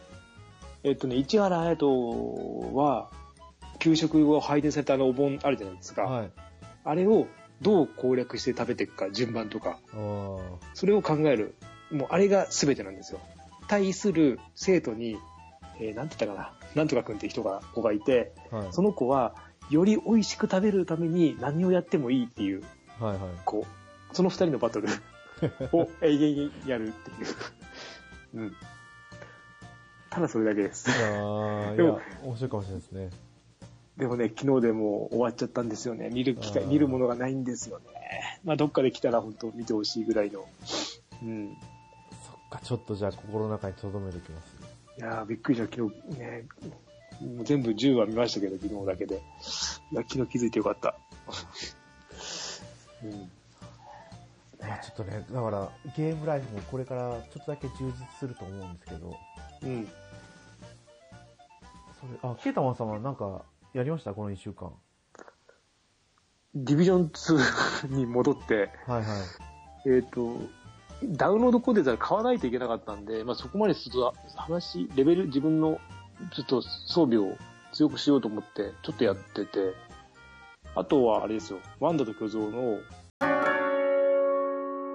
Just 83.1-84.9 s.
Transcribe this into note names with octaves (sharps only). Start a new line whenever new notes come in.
C#4 D4 F#4
A4 C#5